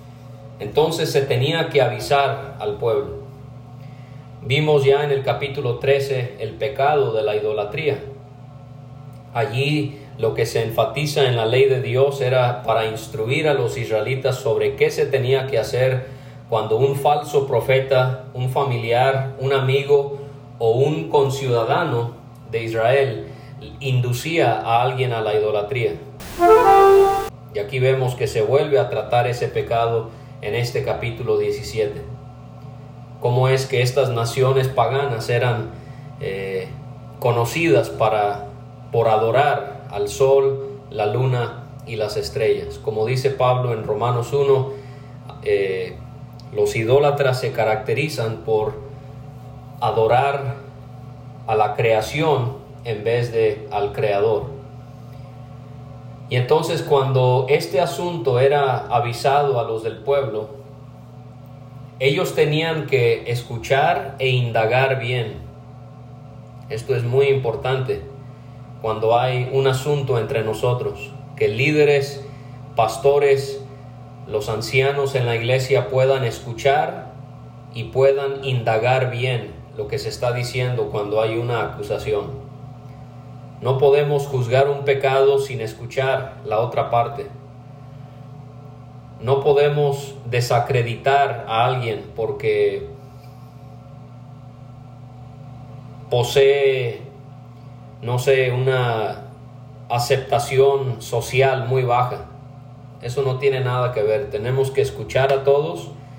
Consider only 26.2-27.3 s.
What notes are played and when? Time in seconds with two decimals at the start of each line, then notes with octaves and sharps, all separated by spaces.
26.40 F4
26.48 A4
26.56 B4
26.64 G4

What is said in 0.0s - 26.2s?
Entonces se tenía que avisar al pueblo. Vimos ya en el capítulo 13 el pecado de la idolatría. Allí lo que se enfatiza en la ley de Dios era para instruir a los israelitas sobre qué se tenía que hacer cuando un falso profeta, un familiar, un amigo o un conciudadano de Israel inducía a alguien a la idolatría.